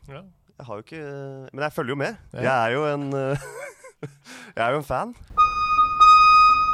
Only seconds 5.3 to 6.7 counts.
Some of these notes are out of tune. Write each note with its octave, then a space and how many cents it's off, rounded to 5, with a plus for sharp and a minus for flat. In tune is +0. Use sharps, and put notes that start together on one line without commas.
D#6 -5
D#6 +5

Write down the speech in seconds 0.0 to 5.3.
Ja. Jeg har jo ikke Men jeg følger jo med. Ja. Jeg er jo en uh, Jeg er jo en fan